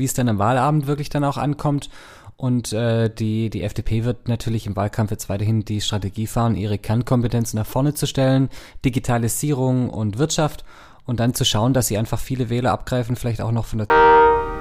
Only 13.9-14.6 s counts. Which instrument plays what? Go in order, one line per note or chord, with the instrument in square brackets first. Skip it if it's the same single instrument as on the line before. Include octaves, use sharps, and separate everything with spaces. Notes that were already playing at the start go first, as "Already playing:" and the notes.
Already playing: [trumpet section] D#4 G4 A#4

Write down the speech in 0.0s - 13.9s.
wie es dann am Wahlabend wirklich dann auch ankommt. Und äh, die, die FDP wird natürlich im Wahlkampf jetzt weiterhin die Strategie fahren, ihre Kernkompetenzen nach vorne zu stellen, Digitalisierung und Wirtschaft und dann zu schauen, dass sie einfach viele Wähler abgreifen, vielleicht auch noch von der